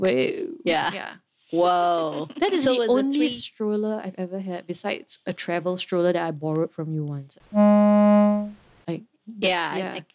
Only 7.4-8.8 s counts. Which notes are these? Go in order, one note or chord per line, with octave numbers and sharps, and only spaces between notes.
G#3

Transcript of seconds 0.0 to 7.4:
Wait. Yeah. Yeah. Whoa. That is So the was it only three- stroller I've ever had besides a travel stroller that I borrowed from you once.